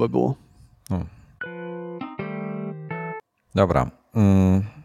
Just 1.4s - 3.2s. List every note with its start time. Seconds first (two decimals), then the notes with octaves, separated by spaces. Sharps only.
1.41 F3 B4 F#6
2.01 C4 D#4
2.19 D#3 G3 A3 G4 C5
2.91 E3 F#3 A4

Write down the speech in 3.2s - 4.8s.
Dobra. Mm,